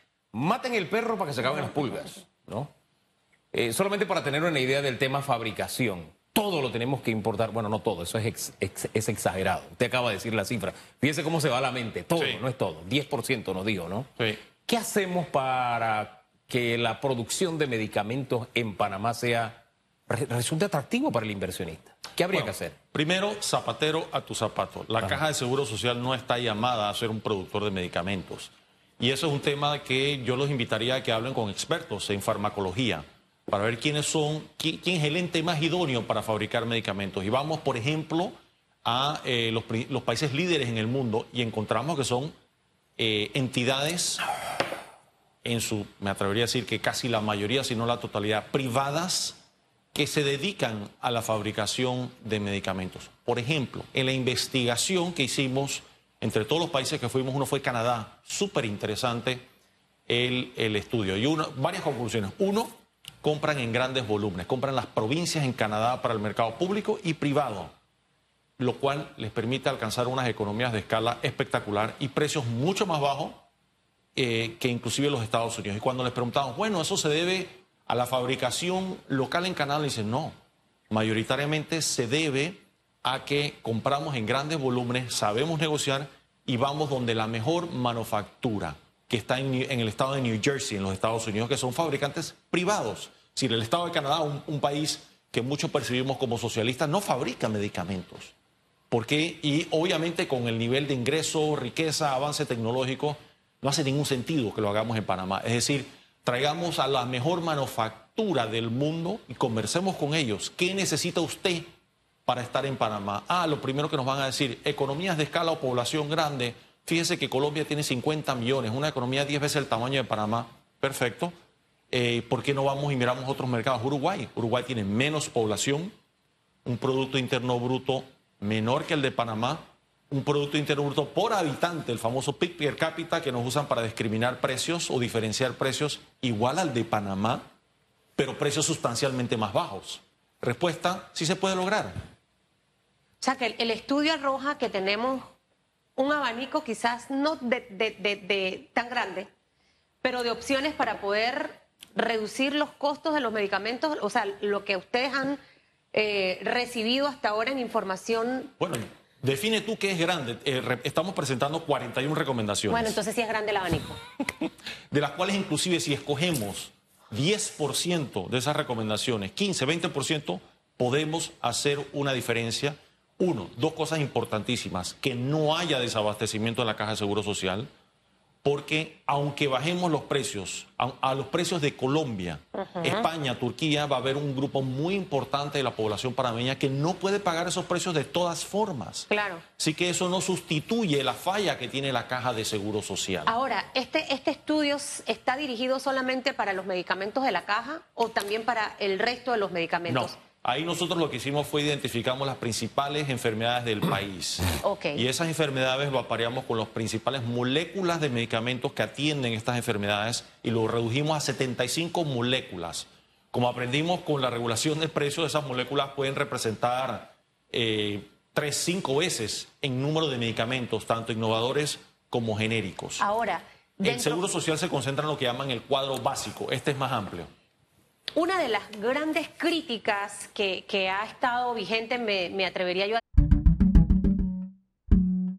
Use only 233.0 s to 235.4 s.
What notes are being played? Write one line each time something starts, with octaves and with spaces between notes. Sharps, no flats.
D3
D3
E3
F#3
E3
F#3
G3
F#3
F#3